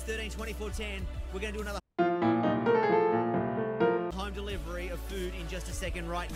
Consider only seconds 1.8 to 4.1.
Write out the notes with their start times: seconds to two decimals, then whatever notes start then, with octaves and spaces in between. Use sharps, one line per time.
1.99 F3 F4
2.22 A#2 E4
2.43 C2 D#4
2.66 A3 A#4
2.75 A4
2.83 G#4
2.89 F3 A4
3.12 A#2
3.34 C2
3.57 A3
3.80 F3 A#4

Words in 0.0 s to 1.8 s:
13 24 10, we're going to do another